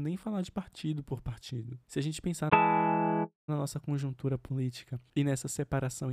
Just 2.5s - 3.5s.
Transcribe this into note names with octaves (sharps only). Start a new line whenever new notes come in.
E3 G#3 E4 G#4 A5